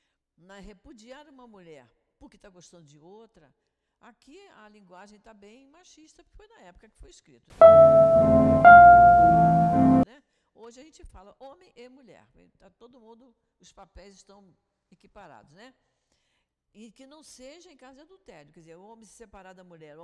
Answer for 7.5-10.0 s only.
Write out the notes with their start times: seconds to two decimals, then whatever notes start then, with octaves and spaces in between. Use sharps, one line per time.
7.61 F2 D3 A3 E5
8.13 F1 E2 D3 A3 C4
8.65 B1 A2 F3 A3 F5
9.16 F2 E3 A3
9.68 G2 E3 A3 C4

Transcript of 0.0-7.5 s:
Mas repudiar uma mulher porque está gostando de outra, aqui a linguagem está bem machista, porque foi na época que foi escrito.